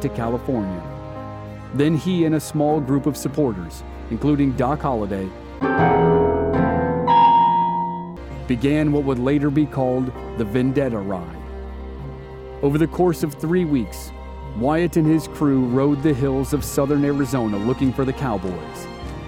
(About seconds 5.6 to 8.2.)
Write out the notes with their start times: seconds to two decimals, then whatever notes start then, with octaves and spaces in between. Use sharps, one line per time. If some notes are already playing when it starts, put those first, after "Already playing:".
5.61 C4 C#4 G4 A4
5.78 E1 A#3 E4 G#4 F#5
6.53 F3 A3 B3 C4
7.07 G#5 A#5 B5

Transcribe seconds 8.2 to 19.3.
began what would later be called the Vendetta Ride. Over the course of three weeks, Wyatt and his crew rode the hills of southern Arizona looking for the cowboys.